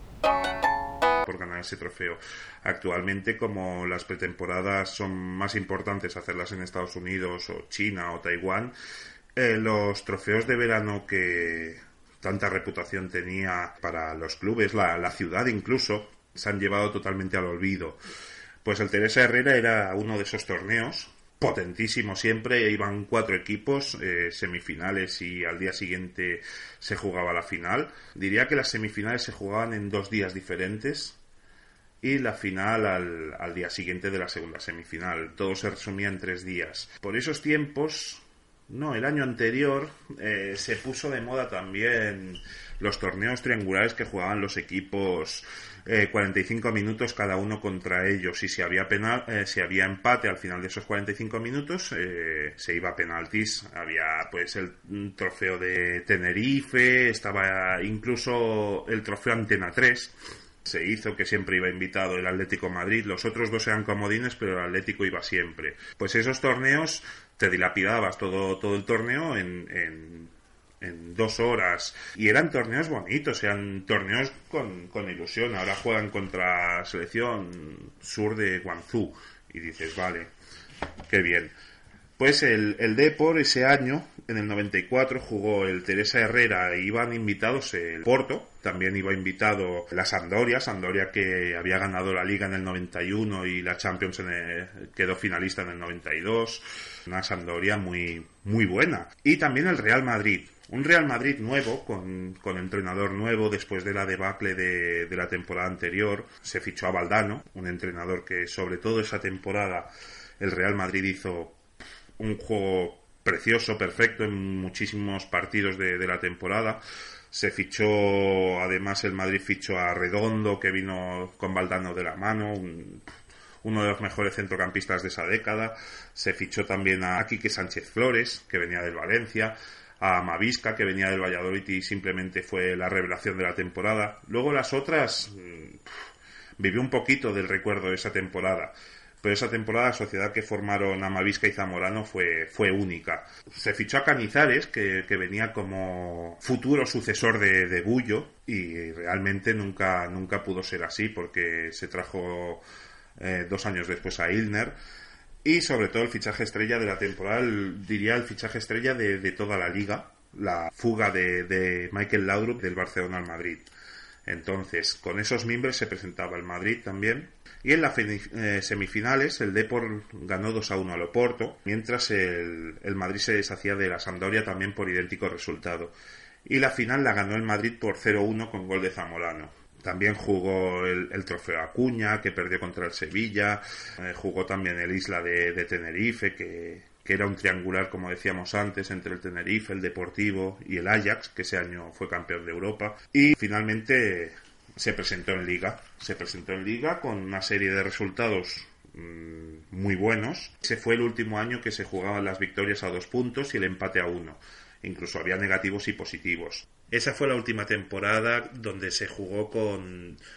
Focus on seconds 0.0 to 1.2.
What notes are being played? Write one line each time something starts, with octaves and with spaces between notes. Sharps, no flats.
F#3 A3 C#4 D#5
F#5
C#3 A5
E3 B3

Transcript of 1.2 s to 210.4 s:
por ganar ese trofeo. Actualmente, como las pretemporadas son más importantes hacerlas en Estados Unidos o China o Taiwán, eh, los trofeos de verano que tanta reputación tenía para los clubes, la, ciudad incluso, se han llevado totalmente al olvido. Pues el Teresa Herrera era uno de esos torneos, potentísimo siempre, iban cuatro equipos, eh, semifinales y al día siguiente se jugaba la final. Diría que las semifinales se jugaban en dos días diferentes y la final al, al día siguiente de la segunda semifinal. Todo se resumía en tres días. Por esos tiempos, no, el año anterior eh, se puso de moda también los torneos triangulares que jugaban los equipos eh, 45 minutos cada uno contra ellos y si había penal, eh, si había empate al final de esos 45 minutos eh, se iba a penaltis. Había pues el trofeo de Tenerife, estaba incluso el trofeo Antena 3 se hizo que siempre iba invitado el Atlético Madrid, los otros dos eran comodines, pero el Atlético iba siempre. Pues esos torneos te dilapidabas todo, todo el torneo en, en dos horas. Y eran torneos bonitos, eran torneos con, con ilusión. Ahora juegan contra selección sur de Guangzhou. Y dices, vale, qué bien. Pues el, el Depor ese año, en el 94, jugó el Teresa Herrera e iban invitados el Porto, también iba invitado la Sampdoria, Sampdoria que había ganado la Liga en el 91 y la Champions quedó finalista en el 92, una Sampdoria muy, muy buena. Y también el Real Madrid, un Real Madrid nuevo, con, con entrenador nuevo después de la debacle de, de la temporada anterior, se fichó a Valdano, un entrenador que sobre todo esa temporada el Real Madrid hizo un juego precioso, perfecto en muchísimos partidos de, la temporada. Se fichó, además el Madrid fichó a Redondo, que vino con Valdano de la mano, un- uno de los mejores centrocampistas de esa década. Se fichó también a Quique Sánchez Flores, que venía del Valencia, a Mavisca, que venía del Valladolid y simplemente fue la revelación de la temporada. Luego las otras, mm, vivió un poquito del recuerdo de esa temporada. Pero esa temporada la sociedad que formaron Amavisca y Zamorano fue, fue única. Se fichó a Canizares, que, que venía como futuro sucesor de, de Bullo, y realmente nunca, nunca pudo ser así, porque se trajo eh, dos años después a Ilner. Y sobre todo el fichaje estrella de la temporada, el- diría el fichaje estrella de, de toda la liga, la fuga de, de Michael Laudrup del Barcelona al Madrid. Entonces, con esos miembros se presentaba el Madrid también. Y en las semifinales, el Depor ganó 2 a 1 al Oporto, mientras el, el Madrid se deshacía de la Sampdoria también por idéntico resultado. Y la final la ganó el Madrid por 0-1 con gol de Zamorano. También jugó el, el trofeo Acuña, que perdió contra el Sevilla. Eh, jugó también el Isla de, de Tenerife, que, que era un triangular, como decíamos antes, entre el Tenerife, el Deportivo y el Ajax, que ese año fue campeón de Europa. Y finalmente se presentó en Liga. Se presentó en Liga con una serie de resultados mm, muy buenos. Ese fue el último año que se jugaban las victorias a dos puntos y el empate a uno. Incluso había negativos y positivos. Esa fue la última temporada donde se jugó con